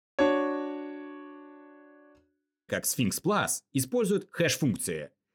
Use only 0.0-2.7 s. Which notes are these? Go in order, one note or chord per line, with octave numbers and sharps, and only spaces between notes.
D4 F#4 C#5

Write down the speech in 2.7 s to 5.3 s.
как Sphinx Plus использует хэш-функции.